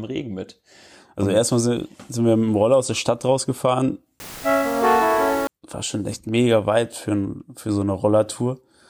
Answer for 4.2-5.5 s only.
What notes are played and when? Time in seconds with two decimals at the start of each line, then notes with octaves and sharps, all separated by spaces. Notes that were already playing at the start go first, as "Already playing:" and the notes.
4.45 C#4 E5
4.64 A#3
4.82 F#4 A4
5.00 E4
5.19 C#4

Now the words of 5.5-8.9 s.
War schon echt mega weit für, für so eine Rollertour.